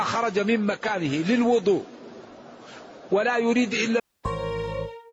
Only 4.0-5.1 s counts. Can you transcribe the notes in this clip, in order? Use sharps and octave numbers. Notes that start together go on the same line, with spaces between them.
G#1 E3 A#4 C5 C#5